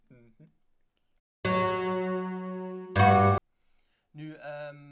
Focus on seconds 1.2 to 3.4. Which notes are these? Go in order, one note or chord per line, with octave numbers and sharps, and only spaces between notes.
F#3
G2 F#4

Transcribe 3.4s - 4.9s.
Nu,